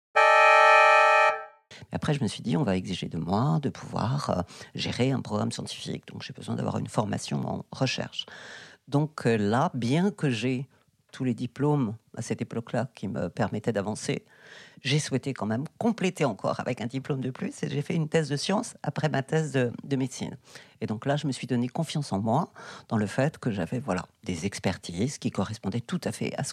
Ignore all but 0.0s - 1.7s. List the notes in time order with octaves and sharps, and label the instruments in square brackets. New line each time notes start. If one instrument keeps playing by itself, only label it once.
[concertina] A4 D5 D#5 G5 G#5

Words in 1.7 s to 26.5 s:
Mais après, je me suis dit, on va exiger de moi de pouvoir euh, gérer un programme scientifique. Donc j'ai besoin d'avoir une formation en recherche. Donc euh, là, bien que j'ai tous les diplômes à cette époque-là qui me permettaient d'avancer, j'ai souhaité quand même compléter encore avec un diplôme de plus et j'ai fait une thèse de sciences après ma thèse de, de médecine. Et donc là, je me suis donné confiance en moi dans le fait que j'avais voilà des expertises qui correspondaient tout à fait à ce